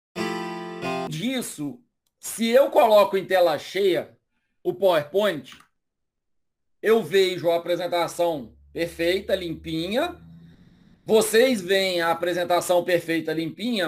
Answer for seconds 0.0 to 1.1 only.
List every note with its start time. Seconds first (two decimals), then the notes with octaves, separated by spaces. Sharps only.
0.16 F3 A3 E4 G4
0.82 C3 F3 C4